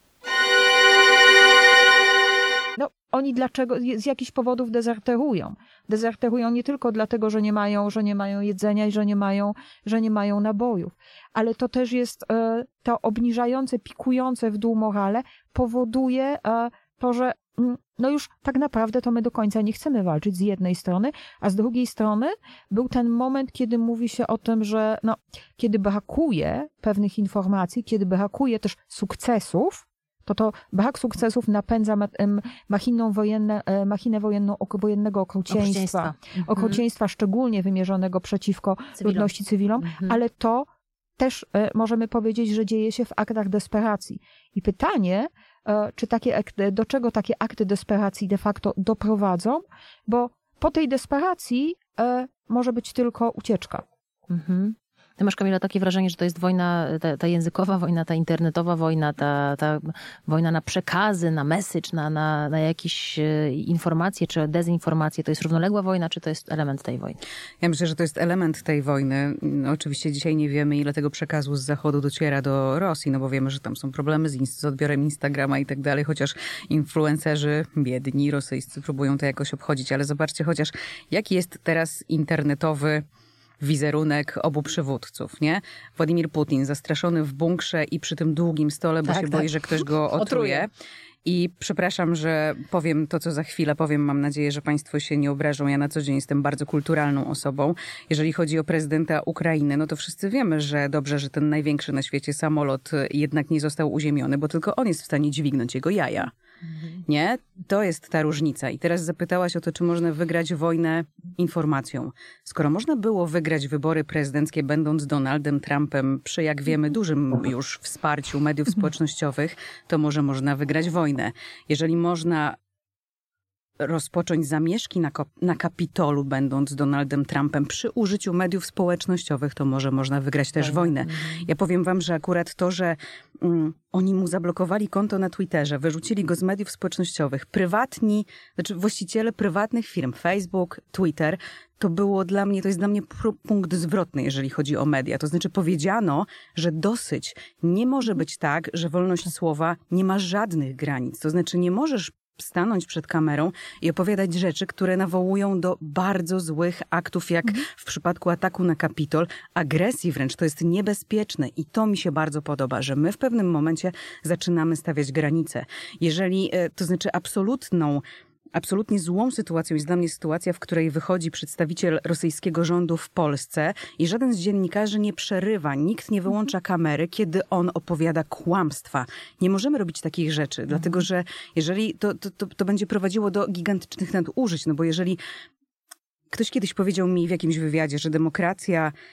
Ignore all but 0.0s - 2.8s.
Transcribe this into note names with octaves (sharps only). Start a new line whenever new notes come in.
G4 B4 C6 F#6 A#6 D7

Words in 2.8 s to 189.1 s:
No, oni dlaczego, z jakichś powodów dezerterują. Dezerterują nie tylko dlatego, że nie mają, że nie mają jedzenia i że nie mają, że nie mają nabojów, ale to też jest e, to obniżające, pikujące w dół morale powoduje e, to, że mm, no już tak naprawdę to my do końca nie chcemy walczyć z jednej strony, a z drugiej strony był ten moment, kiedy mówi się o tym, że no, kiedy brakuje pewnych informacji, kiedy brakuje też sukcesów, to to brak sukcesów napędza ma- em, machinę, wojenne, e, machinę wojenną, wojennego okrucieństwa, Okrucieństwa. Mhm. okrucieństwa szczególnie wymierzonego przeciwko Cywilom. ludności cywilom, Mhm. ale to też e, możemy powiedzieć, że dzieje się w aktach desperacji. I pytanie, e, czy takie akty, do czego takie akty desperacji de facto doprowadzą, bo po tej desperacji może być tylko ucieczka. Mhm. Ty masz, Kamila, takie wrażenie, że to jest wojna, ta, ta językowa wojna, ta internetowa wojna, ta, ta wojna na przekazy, na message, na, na, na jakieś e, informacje czy dezinformacje. To jest równoległa wojna, czy to jest element tej wojny? Ja myślę, że to jest element tej wojny. No, oczywiście dzisiaj nie wiemy, ile tego przekazu z zachodu dociera do Rosji, no bo wiemy, że tam są problemy z, z odbiorem Instagrama i tak dalej, chociaż influencerzy biedni, rosyjscy próbują to jakoś obchodzić, ale zobaczcie chociaż, jaki jest teraz internetowy wizerunek obu przywódców, nie? Władimir Putin zastraszony w bunkrze i przy tym długim stole, bo tak, się tak. boi, że ktoś go otruje. otruje. I przepraszam, że powiem to, co za chwilę powiem. Mam nadzieję, że Państwo się nie obrażą. Ja na co dzień jestem bardzo kulturalną osobą. Jeżeli chodzi o prezydenta Ukrainy, no to wszyscy wiemy, że dobrze, że ten największy na świecie samolot jednak nie został uziemiony, bo tylko on jest w stanie dźwignąć jego jaja. Nie? To jest ta różnica. I teraz zapytałaś o to, czy można wygrać wojnę informacją. Skoro można było wygrać wybory prezydenckie, będąc Donaldem Trumpem przy, jak wiemy, dużym już wsparciu mediów społecznościowych, to może można wygrać wojnę. Jeżeli można rozpocząć zamieszki na, na Kapitolu, będąc Donaldem Trumpem, przy użyciu mediów społecznościowych, to może można wygrać też tak. wojnę. Mhm. Ja powiem wam, że akurat to, że mm, oni mu zablokowali konto na Twitterze, wyrzucili go z mediów społecznościowych, prywatni, znaczy właściciele prywatnych firm, Facebook, Twitter, to było dla mnie, to jest dla mnie punkt zwrotny, jeżeli chodzi o media. To znaczy powiedziano, że dosyć. Nie może być tak, że wolność słowa nie ma żadnych granic. To znaczy nie możesz stanąć przed kamerą i opowiadać rzeczy, które nawołują do bardzo złych aktów, jak mhm. w przypadku ataku na Kapitol, agresji wręcz. To jest niebezpieczne i to mi się bardzo podoba, że my w pewnym momencie zaczynamy stawiać granice. Jeżeli, e, to znaczy absolutną Absolutnie złą sytuacją jest dla mnie sytuacja, w której wychodzi przedstawiciel rosyjskiego rządu w Polsce i żaden z dziennikarzy nie przerywa, nikt nie wyłącza mhm. kamery, kiedy on opowiada kłamstwa. Nie możemy robić takich rzeczy, dlatego mhm. że jeżeli to, to, to, to będzie prowadziło do gigantycznych nadużyć, no bo jeżeli Ktoś kiedyś powiedział mi w jakimś wywiadzie, że demokracja